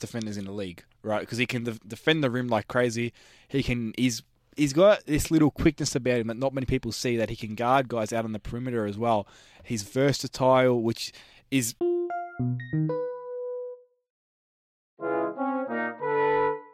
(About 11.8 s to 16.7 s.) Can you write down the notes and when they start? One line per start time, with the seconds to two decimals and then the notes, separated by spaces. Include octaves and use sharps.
11.81 F4
12.10 F5
12.39 B2
12.60 A#6
12.73 D#3
12.89 B4
15.01 C#3 E3 G#3 F4
15.37 C4 C#4
15.69 A#2 A#3 D#4
16.01 D3 A4 B4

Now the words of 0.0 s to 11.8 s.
defenders in the league, right? Because he can def- defend the rim like crazy. He can he's he's got this little quickness about him that not many people see that he can guard guys out on the perimeter as well. He's versatile, which is